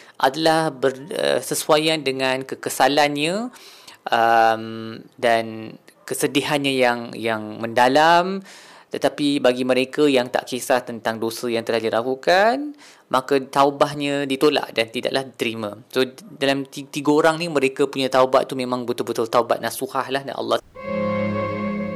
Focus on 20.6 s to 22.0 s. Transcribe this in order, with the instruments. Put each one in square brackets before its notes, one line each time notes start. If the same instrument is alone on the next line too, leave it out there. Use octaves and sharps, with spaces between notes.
[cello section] G#2 F3 C5 C#5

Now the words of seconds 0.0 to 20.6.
adalah bersesuaian uh, dengan kekesalannya um, dan kesedihannya yang yang mendalam. Tetapi bagi mereka yang tak kisah tentang dosa yang telah dilakukan maka taubahnya ditolak dan tidaklah diterima. So dalam tiga orang ni mereka punya taubat tu memang betul-betul taubat nasuhah lah dan Allah